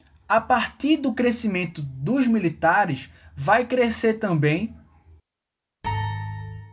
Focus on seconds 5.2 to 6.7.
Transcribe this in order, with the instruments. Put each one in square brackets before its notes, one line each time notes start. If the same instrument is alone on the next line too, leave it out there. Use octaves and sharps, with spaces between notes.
[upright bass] G#1 D#2 [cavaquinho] A4 A#5